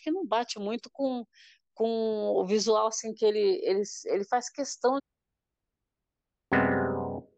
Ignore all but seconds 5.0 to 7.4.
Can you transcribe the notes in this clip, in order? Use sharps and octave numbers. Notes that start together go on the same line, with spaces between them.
F#2 C3 G3 G#3 B3 C4